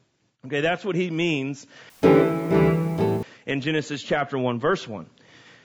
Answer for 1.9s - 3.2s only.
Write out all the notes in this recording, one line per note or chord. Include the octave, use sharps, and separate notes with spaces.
D3 E3 A3 C#4 G4
D2 D3 E3 G3
A2 G3 B3 F#4 A4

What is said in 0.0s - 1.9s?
Okay. That's what he means